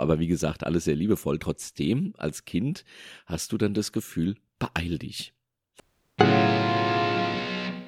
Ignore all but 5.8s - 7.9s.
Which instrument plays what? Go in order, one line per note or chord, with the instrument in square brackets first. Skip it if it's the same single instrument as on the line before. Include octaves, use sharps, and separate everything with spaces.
[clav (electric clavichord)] A2 C#3 [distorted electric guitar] F#3 B3 [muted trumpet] F4 [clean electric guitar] G#4 F#5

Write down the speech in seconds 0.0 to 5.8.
Aber wie gesagt, alles sehr liebevoll. Trotzdem, als Kind hast du dann das Gefühl, beeil dich